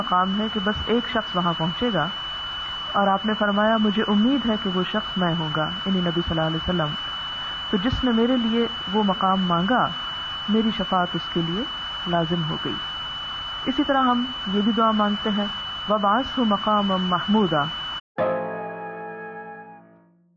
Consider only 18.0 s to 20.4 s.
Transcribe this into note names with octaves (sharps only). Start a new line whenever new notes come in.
A1 F3 A4 C5 D#5 E5 G#5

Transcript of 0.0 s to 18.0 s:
مقام ہے کہ بس ایک شخص وہاں پہنچے گا۔ اور آپ نے فرمایا، مجھے امید ہے کہ وہ شخص میں ہوں گا یعنی نبی صلی اللہ علیہ وسلم۔ تو جس نے میرے لیے وہ مقام مانگا، میری شفاعت اس کے لیے لازم ہو گئی۔ اسی طرح ہم یہ بھی دعا مانگتے ہیں وباس ہو مقام محمودہ